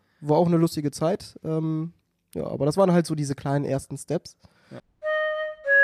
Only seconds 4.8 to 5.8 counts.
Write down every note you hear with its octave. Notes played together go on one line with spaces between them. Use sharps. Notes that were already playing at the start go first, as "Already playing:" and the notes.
D#5
C#5